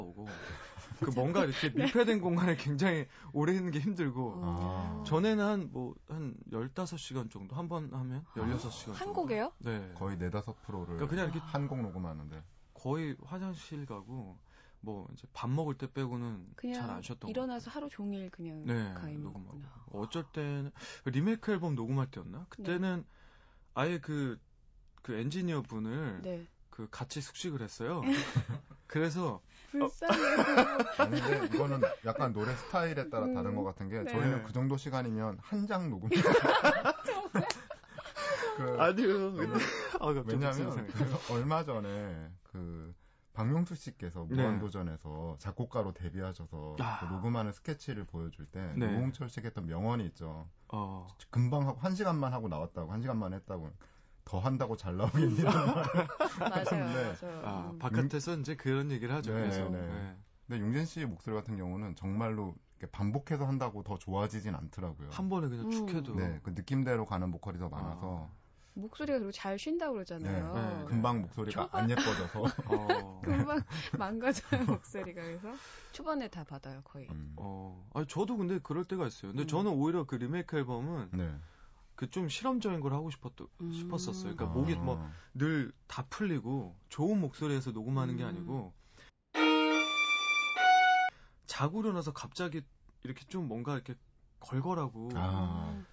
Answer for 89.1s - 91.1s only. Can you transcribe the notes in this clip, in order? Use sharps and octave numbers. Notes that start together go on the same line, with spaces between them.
D#4 A#4
D6
F#5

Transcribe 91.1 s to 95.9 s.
자고 일어나서 갑자기 이렇게 좀 뭔가 이렇게 걸걸하고 아.